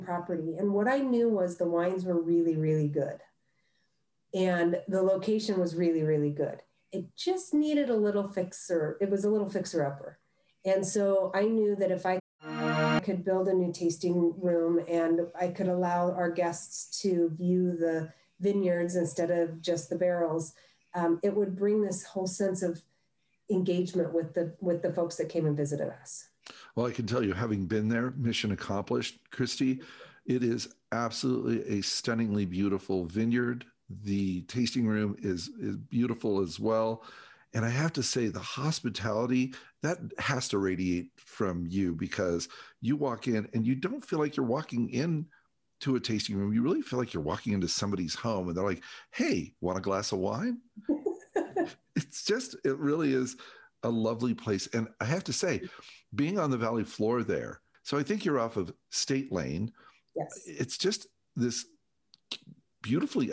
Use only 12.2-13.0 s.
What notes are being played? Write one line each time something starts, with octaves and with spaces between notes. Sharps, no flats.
D#3 A#3 D#4 F6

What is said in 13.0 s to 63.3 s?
could build a new tasting room and I could allow our guests to view the vineyards instead of just the barrels, um, it would bring this whole sense of engagement with the with the folks that came and visited us. Well, I can tell you, having been there, mission accomplished, Christi. It is absolutely a stunningly beautiful vineyard. The tasting room is is beautiful as well. And I have to say, the hospitality that has to radiate from you because you walk in and you don't feel like you're walking in to a tasting room. You really feel like you're walking into somebody's home and they're like, hey, want a glass of wine? it's just, it really is a lovely place. And I have to say, being on the valley floor there, so I think you're off of State Lane. Yes. It's just this beautifully